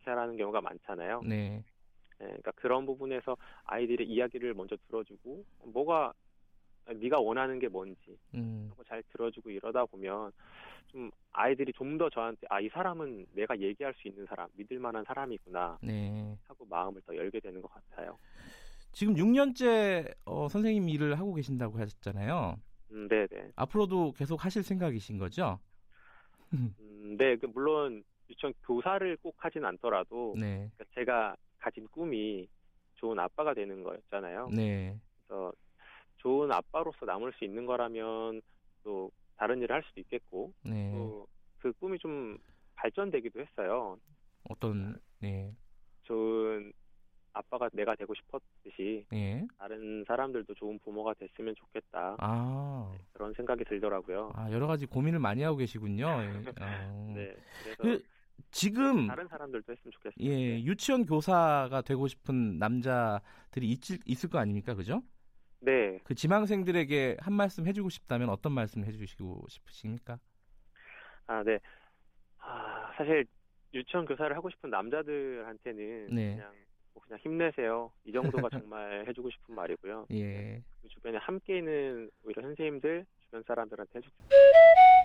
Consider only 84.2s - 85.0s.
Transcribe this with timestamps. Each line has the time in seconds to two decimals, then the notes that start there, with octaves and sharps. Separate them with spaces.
84.31 C#5
84.53 E5
84.75 F#5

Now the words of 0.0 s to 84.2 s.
하라는 경우가 많잖아요. 네. 네, 그러니까 그런 부분에서 아이들의 이야기를 먼저 들어주고 뭐가 네가 원하는 게 뭔지 음. 잘 들어주고 이러다 보면 좀 아이들이 좀더 저한테 아이 사람은 내가 얘기할 수 있는 사람 믿을 만한 사람이구나 네. 하고 마음을 더 열게 되는 것 같아요. 지금 6년째 어, 선생님 일을 하고 계신다고 하셨잖아요. 음, 네 네. 앞으로도 계속 하실 생각이신 거죠? 음, 네, 그 물론 유치원 교사를 꼭 하진 않더라도 네. 그러니까 제가 가진 꿈이 좋은 아빠가 되는 거였잖아요. 네. 그래서 좋은 아빠로서 남을 수 있는 거라면 또 다른 일을 할 수도 있겠고 네. 또그 꿈이 좀 발전되기도 했어요. 어떤 네. 좋은 아빠가 내가 되고 싶었듯이 예. 다른 사람들도 좋은 부모가 됐으면 좋겠다 아. 그런 생각이 들더라고요. 아, 여러 가지 고민을 많이 하고 계시군요. 예. 어. 네, 그래서 그 지금 다른 사람들도 했으면 좋겠어요. 예, 유치원 교사가 되고 싶은 남자들이 있, 있을 거 아닙니까? 그죠? 네, 그 지망생들에게 한 말씀 해주고 싶다면 어떤 말씀 해주시고 싶으십니까? 아, 네. 아, 사실 유치원 교사를 하고 싶은 남자들한테는 네. 그냥 뭐 그냥 힘내세요. 이 정도가 정말 해주고 싶은 말이고요. 예. 그 주변에 함께 있는 오히려 선생님들, 주변 사람들한테 해주고